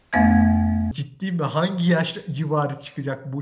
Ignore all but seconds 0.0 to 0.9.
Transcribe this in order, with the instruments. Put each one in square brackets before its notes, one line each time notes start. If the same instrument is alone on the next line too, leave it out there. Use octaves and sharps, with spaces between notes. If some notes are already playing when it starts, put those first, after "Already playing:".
[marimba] F2 A3 B3 E5 G#6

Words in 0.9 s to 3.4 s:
Ciddi mi? Hangi yaş civarı çıkacak bu?